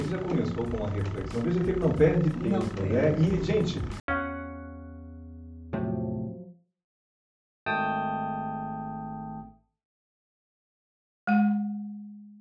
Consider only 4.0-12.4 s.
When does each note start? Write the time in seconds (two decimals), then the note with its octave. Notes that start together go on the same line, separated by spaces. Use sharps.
4.08 E2 C#4 F5 F#5
5.73 A2 C3 F3 F#3
7.66 G#1 A3 G5 A5 D#6
11.27 G#3 F#5